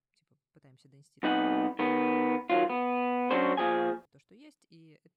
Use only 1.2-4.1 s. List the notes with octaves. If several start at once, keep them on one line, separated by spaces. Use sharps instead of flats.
C2 B3 D#4 F#5
D#3 B3
D#3 F#3 F4
B3
F#3 C#4 D4 F#4 C5
A#2 E3 F3 G#4 G#5